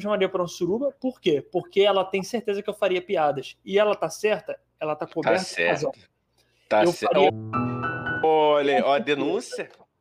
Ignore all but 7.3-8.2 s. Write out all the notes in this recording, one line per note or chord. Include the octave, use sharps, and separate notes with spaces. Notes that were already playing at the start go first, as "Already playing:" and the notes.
Already playing: A2
E2 B2 D6 E6
E6 F#6
F#6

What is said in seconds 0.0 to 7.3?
chamaria para um suruba. Por quê? Porque ela tem certeza que eu faria piadas. E ela tá certa, ela tá coberta tá certo. Tá certo. Faria...